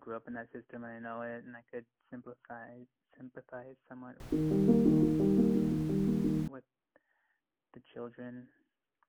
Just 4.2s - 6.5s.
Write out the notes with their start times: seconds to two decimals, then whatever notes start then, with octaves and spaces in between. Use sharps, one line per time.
4.32 D#3
4.51 G3
4.68 A#3
4.85 D#3
5.03 D#3
5.19 G3
5.37 A#3
5.55 D#3
5.72 D#3
5.89 G3
6.07 A#3
6.24 D#3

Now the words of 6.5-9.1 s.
with the children,